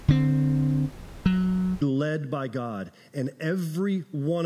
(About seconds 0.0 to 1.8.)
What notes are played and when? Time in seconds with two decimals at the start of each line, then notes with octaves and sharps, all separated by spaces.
0.08 D3 C4
1.26 F#3